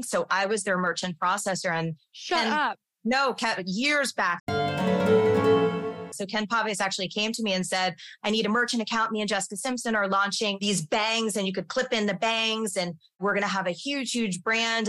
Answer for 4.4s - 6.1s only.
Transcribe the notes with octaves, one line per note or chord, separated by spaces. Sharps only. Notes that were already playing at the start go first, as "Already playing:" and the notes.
D3 F5
C5
F#3 A3 D4
B4
A#4
A2 A4
B4
F3 A3 C#4
A4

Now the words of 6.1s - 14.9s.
So Ken Paves actually came to me and said, I need a merchant account. Me and Jessica Simpson are launching these bangs and you could clip in the bangs and we're going to have a huge, huge brand.